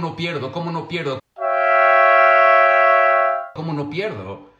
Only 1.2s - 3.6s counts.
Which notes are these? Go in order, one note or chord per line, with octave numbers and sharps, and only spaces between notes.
F#4 C#5 E5 F5 G5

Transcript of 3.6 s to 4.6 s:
¿Cómo no pierdo?